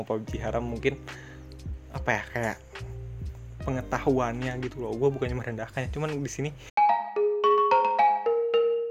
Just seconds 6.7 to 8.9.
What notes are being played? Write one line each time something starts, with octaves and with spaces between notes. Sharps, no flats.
G#5
F5 A#5
G#4
G#4 C#6
C#6
C5 A#5
A#5
F5 G#5
A#4
A#4